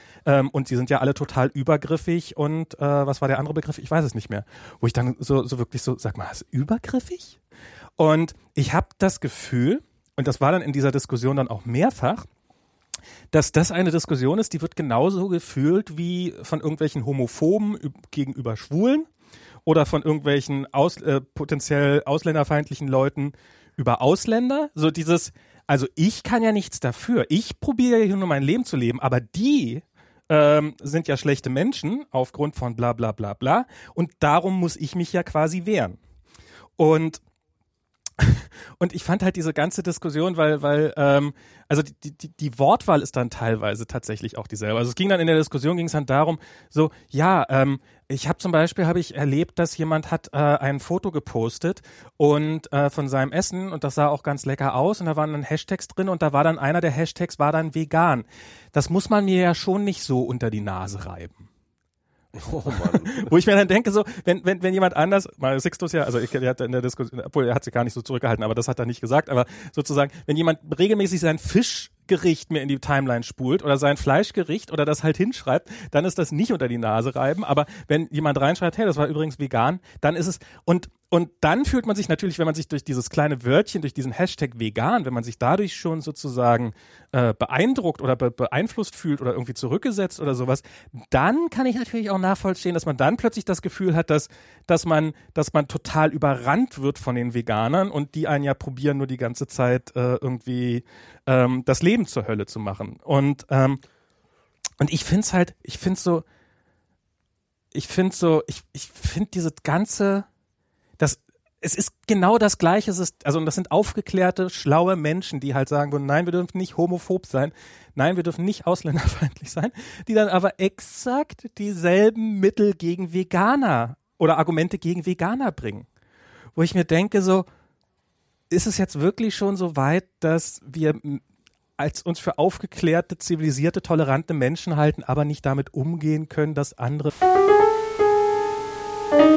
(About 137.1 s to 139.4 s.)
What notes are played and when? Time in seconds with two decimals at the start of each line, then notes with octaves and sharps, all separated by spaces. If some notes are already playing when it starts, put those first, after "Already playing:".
137.21 F#4
137.35 G4
137.48 G#4
137.60 A4
137.99 G#4
139.12 D4
139.19 D#4